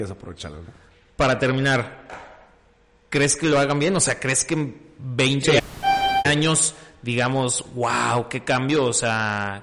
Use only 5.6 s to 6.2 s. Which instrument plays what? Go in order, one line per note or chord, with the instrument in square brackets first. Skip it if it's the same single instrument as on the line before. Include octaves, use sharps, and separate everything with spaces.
[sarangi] G5